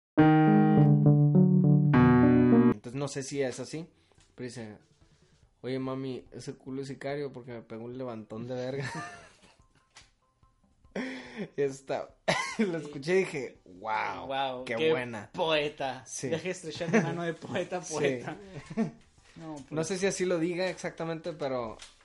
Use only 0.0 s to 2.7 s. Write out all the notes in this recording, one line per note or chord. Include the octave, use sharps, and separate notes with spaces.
D#3 D#4
G#3
D3
D3
F#3
D3
F2 B2
D4
A#3